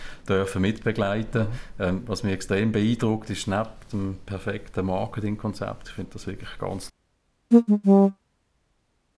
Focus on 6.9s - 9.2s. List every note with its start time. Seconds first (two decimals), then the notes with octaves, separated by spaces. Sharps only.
7.51 A#3
7.68 G#3
7.85 G3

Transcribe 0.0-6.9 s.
dürfen mitbegleiten. Ähm, was mich extrem beeindruckt, ist neben dem perfekten Marketingkonzept, ich finde das wirklich ganz